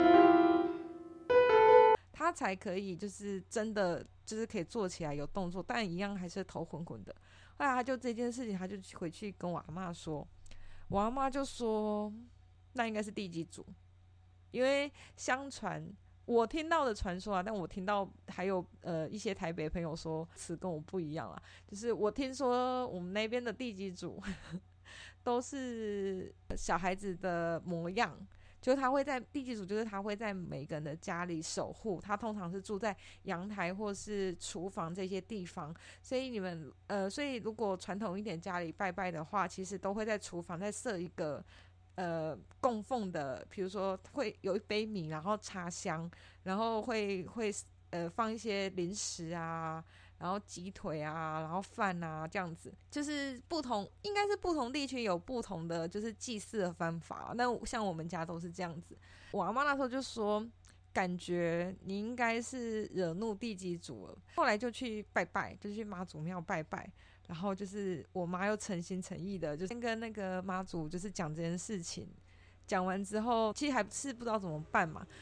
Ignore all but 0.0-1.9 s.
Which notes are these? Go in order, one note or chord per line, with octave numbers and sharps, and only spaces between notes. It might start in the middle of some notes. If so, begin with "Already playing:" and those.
Already playing: C4 E4 F4
G4
B4
A4
B4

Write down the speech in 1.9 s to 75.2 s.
他才可以就是真的就是可以坐起来有动作，但一样还是头昏昏的。后来他就这件事情，他就回去跟我阿妈说，我阿妈就说那应该是地基组，因为相传。我听到的传说啊，但我听到还有呃一些台北朋友说词跟我不一样啊，就是我听说我们那边的地基主呵呵都是小孩子的模样，就他会在地基主，就是他会在每个人的家里守护，他通常是住在阳台或是厨房这些地方，所以你们呃，所以如果传统一点家里拜拜的话，其实都会在厨房再设一个。呃，供奉的，比如说会有一杯米，然后插香，然后会会呃放一些零食啊，然后鸡腿啊，然后饭啊这样子，就是不同，应该是不同地区有不同的就是祭祀的方法。那像我们家都是这样子。我阿妈那时候就说，感觉你应该是惹怒地基主了，后来就去拜拜，就去妈祖庙拜拜。然后就是我妈又诚心诚意的，就先跟那个妈祖就是讲这件事情，讲完之后其实还是不知道怎么办嘛。